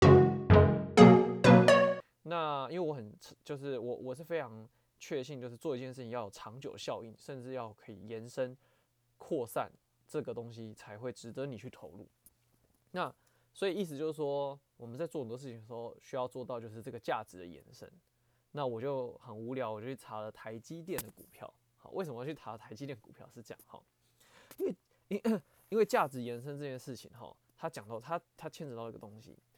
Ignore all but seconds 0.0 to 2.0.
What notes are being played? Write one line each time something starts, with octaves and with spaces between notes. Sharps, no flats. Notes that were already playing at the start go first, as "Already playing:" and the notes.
F#2 C#3 E3 G#3 F#4
F#2 C#3 E3 G#3
B2 F#3 A#3 G#4
B2 F#3 A#3 B4
C#5